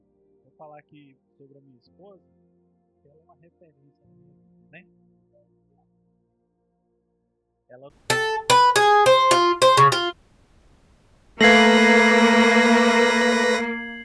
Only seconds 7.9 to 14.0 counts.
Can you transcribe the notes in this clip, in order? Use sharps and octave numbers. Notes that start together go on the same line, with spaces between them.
A4
B4
G#4
C5
F4
C5
C#3
F4
A3 A#3 B4 F5 G#6 A#6 C7 F#7